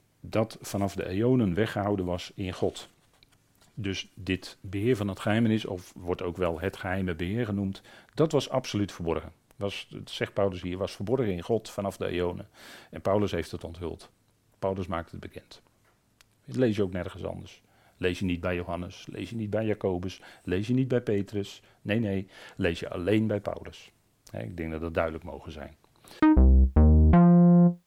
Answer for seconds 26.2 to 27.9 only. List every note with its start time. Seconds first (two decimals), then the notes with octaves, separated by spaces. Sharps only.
26.22 D#4
26.37 C2
26.76 D#2
27.13 F3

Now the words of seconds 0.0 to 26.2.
dat vanaf de eonen weggehouden was in God. Dus dit beheer van het geheimenis, of wordt ook wel het geheime beheer genoemd, dat was absoluut verborgen. Was, dat zegt Paulus hier, was verborgen in God vanaf de eonen. En Paulus heeft het onthuld. Paulus maakt het bekend. Lees je ook nergens anders. Lees je niet bij Johannes, lees je niet bij Jacobus, lees je niet bij Petrus. Nee, nee, lees je alleen bij Paulus. ik denk dat dat duidelijk mogen zijn.